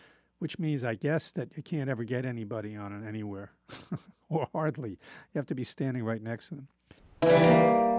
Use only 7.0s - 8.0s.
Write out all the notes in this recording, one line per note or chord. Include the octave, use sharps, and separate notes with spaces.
E3
G3
E3
A#3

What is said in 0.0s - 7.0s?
which means I guess that you can't ever get anybody on it anywhere, or hardly. You have to be standing right next to them.